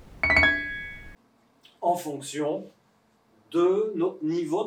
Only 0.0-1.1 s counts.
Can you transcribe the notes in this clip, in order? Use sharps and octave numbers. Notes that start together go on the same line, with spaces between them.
C#7
B6
C#7
G#6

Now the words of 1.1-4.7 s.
En fonction de notre niveau